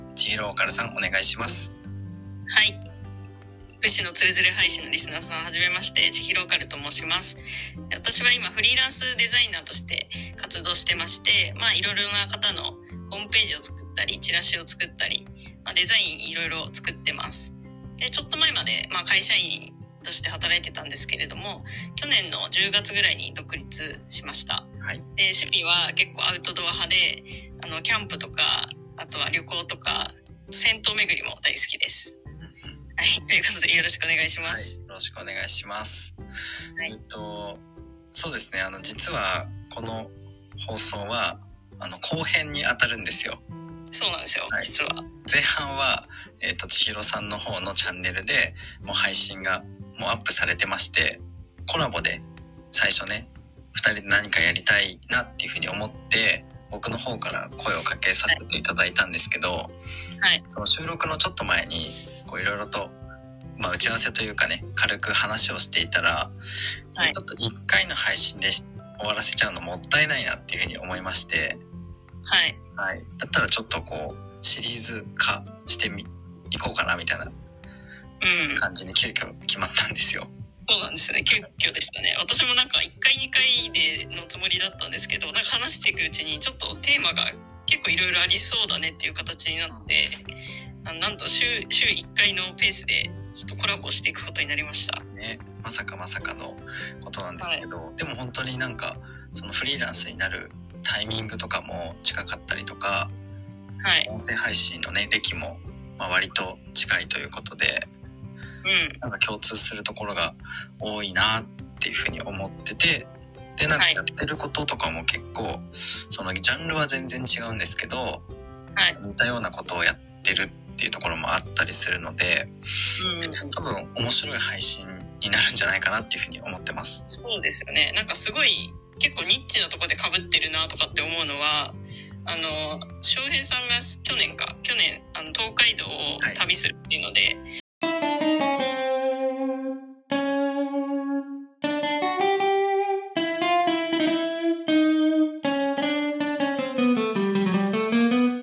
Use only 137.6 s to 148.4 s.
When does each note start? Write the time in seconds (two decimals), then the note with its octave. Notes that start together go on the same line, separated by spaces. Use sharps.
137.83 E4
138.02 D4
138.21 D#4
138.41 C#4
138.60 C4
140.12 C#4
141.64 D4
141.83 D4
142.02 F#4
142.21 G4
142.40 G4
143.17 E4
143.42 F4
143.67 E4
143.93 E4
144.00 D#4
144.07 E4
144.68 D#4
145.45 C#4
145.78 C#4
145.82 D4
146.20 D4
146.40 C#4
146.59 C4
146.78 B3
146.97 A3
147.16 G3
147.35 G3
147.46 F#3
147.54 G3
147.73 A3
147.92 A#3
148.11 B3